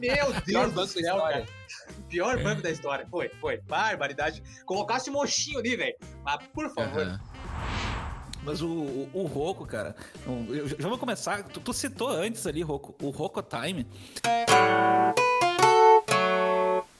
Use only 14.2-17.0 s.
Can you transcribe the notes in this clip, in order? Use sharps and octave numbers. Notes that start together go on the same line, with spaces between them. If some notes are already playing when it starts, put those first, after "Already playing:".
A#3
A2 F#3 G3 F#5
B4
F4
F#4 A4
F#3 A3